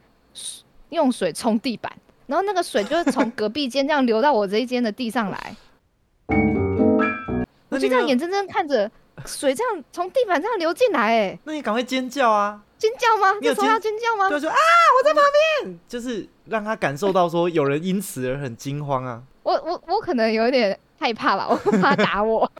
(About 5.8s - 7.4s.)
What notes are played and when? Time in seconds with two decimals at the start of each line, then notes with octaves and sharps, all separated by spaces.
6.29 D2 G#2 G5 C#7
6.55 F#2 G4
6.76 A3 B3 C4 D#4 B4
6.99 E6 G6 G#6 D7
7.28 B1 F#3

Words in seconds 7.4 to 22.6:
我就这样眼睁睁看着。水这样从地板这样流进来，哎，那你赶快尖叫啊！尖叫吗？你有说要尖叫吗？就说啊，我在旁边，就是让他感受到说有人因此而很惊慌啊。我我我可能有点害怕吧， 我怕他打我。